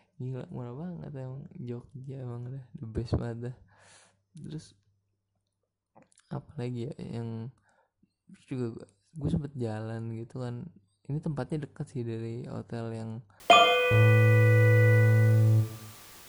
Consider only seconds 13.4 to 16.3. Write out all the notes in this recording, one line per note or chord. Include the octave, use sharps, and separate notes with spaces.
B4 F5 D6 D#7 G7
A2